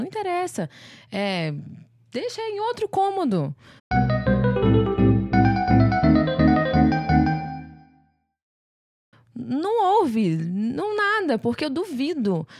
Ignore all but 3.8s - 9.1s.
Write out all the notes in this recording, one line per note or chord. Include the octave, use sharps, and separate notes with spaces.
C2 B2 G3 B3 F#5
D#5
C2 B2 G3 B3 C5
B4
G4
B1 A2 G3 C4 E4 A4
A4
G4
B1 A2 G3 C4 E4 G4
B1 A2 G3 C4 E4 F#5
G5
F#5
B1 A2 G3 C4 E4 F#5
E5
F#5
D#2 D#3 A3 C4 D#4 E5
D#5
C5
D#2 D#3 A3 C4 D#4 D#5
F#5
D#5
C5
D#2 D#3 A3 C4 D#4 F#5
G5
D#2 D#3 A3 C4 D#4 F#5
G5